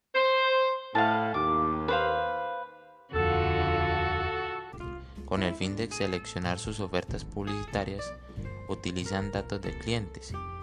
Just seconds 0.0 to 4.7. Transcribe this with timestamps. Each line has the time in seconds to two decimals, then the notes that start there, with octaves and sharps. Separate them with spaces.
0.15 C5
0.95 A2 F5 A5
1.34 D#2 D6
1.88 B4 C5 F5
3.14 D#1 F2 D3 F4 F#4 A4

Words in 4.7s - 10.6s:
con el fin de seleccionar sus ofertas publicitarias, utilizan datos de clientes